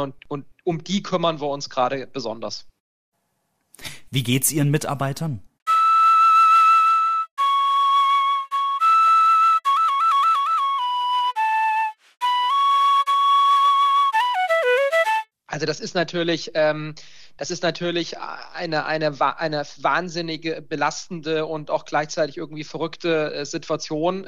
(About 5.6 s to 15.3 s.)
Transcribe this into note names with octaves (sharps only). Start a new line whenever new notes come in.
E6
C#6
C#6
E6
C#6
E6
C#6
E6
C#6
E6
C#6
E6
C#6
B5
A5
B5
C#6
C#6
A5
B5
F#5
E5
B4
C#5
E5
A5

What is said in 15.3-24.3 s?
Also das ist natürlich, ähm, das ist natürlich eine, eine, eine wahnsinnige, belastende und auch gleichzeitig irgendwie verrückte äh, Situation.